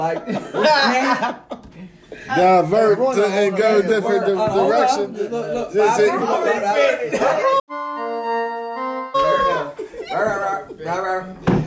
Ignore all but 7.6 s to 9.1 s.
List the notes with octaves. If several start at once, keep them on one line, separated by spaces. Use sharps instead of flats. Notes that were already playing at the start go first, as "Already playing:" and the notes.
D4 C6
A#3 A#5
A#3
A#3
C4 C6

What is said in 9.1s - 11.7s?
right.